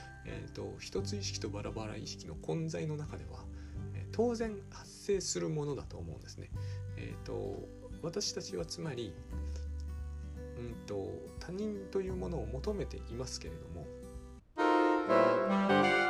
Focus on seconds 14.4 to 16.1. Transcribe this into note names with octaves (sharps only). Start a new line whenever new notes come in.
D#4 F4 F#4 A4 A#4 C5
A#2 G3 B3 E4 C5 C#5
G3
G2 D3 D4 G4 C5 F#5
F4 D5 F5 F#5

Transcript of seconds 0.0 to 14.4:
えーと、一つ意識とバラバラ意識の混在の中では、え、当然発生するものだと思うんですね。えーと私たちはつまりうんと他人というものを求めていますけれども